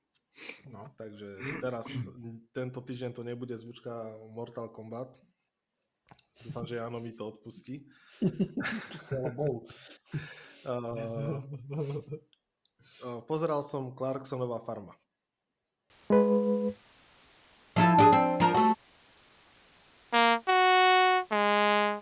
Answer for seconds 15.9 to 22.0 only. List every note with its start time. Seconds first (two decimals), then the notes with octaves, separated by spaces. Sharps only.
16.10 G#3 B4
17.76 F3 E4 A4
17.98 D4 G4 G#4
18.12 C4
18.40 F3 A#4
18.54 A3 F#4
20.13 A#3
20.48 F#4
21.32 G#3